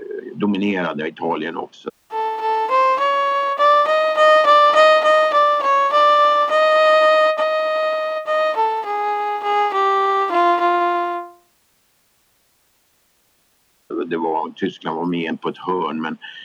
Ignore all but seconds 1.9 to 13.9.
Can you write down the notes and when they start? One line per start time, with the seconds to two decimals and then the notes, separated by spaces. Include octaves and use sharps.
2.12 A4
2.41 A4
2.70 C5
2.99 C#5
3.58 D5
3.87 D#5
4.17 D#5
4.46 D5
4.75 D#5
5.04 D#5
5.33 D5
5.62 C#5
5.92 D5
6.51 D#5
7.38 D#5
8.26 D#5
8.56 A4
8.85 G#4
9.43 G#4
9.73 G4
10.31 F4
10.60 F4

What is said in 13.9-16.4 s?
Det var, Tyskland var med på ett hörn men